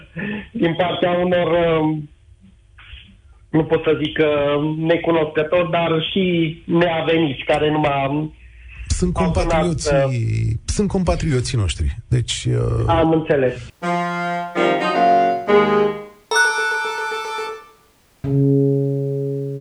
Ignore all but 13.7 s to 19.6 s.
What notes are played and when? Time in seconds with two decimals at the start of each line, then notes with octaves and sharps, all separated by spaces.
13.82 F3
14.55 C3 D#3 F3 G3 F4
14.80 F3 F#3 D#4
14.94 A#2 C#3 F#3 F5
15.47 D#2 G#3
16.31 A4 A#5 D6 F#6
18.24 C#3